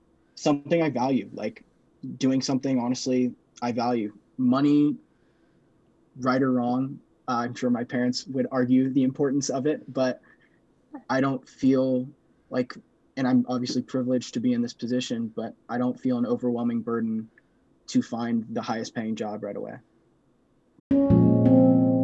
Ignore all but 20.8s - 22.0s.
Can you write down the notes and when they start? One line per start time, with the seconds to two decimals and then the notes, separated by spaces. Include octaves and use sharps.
20.91 C#4
21.10 A#2 F3 G#3
21.45 C4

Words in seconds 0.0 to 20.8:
something I value, like doing something honestly I value. Money, right or wrong, I'm sure my parents would argue the importance of it, but I don't feel like, and I'm obviously privileged to be in this position, but I don't feel an overwhelming burden to find the highest paying job right away.